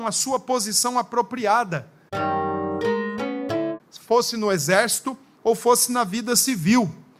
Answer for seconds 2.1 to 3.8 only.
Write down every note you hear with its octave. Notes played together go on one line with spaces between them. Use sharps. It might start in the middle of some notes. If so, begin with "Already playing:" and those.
F#2 D#3 G3
G#3 A#4
B3 C#4
D3 E4